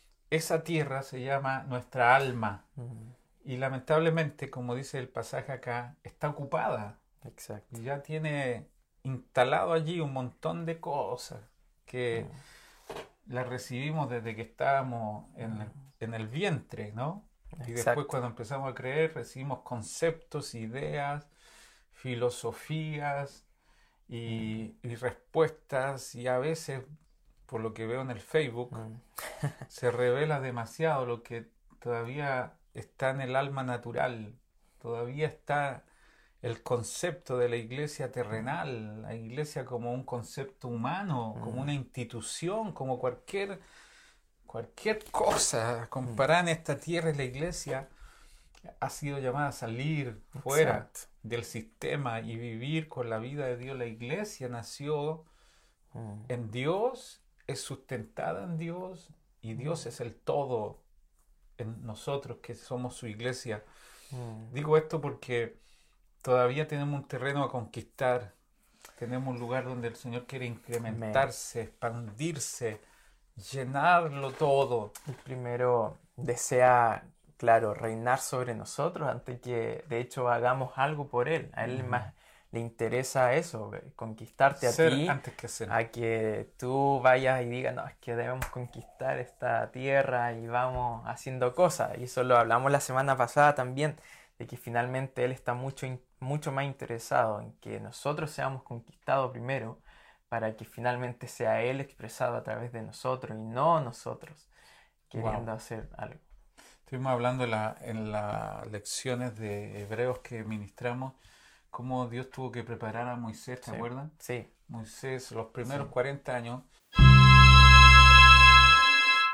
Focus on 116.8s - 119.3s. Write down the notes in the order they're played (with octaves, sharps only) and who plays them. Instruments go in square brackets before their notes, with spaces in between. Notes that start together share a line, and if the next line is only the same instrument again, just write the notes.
[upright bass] C2 [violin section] C6 E6 G#6